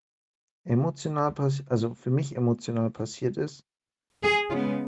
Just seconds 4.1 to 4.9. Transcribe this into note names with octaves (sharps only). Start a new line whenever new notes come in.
G#4
C#3 G#3 B3 F4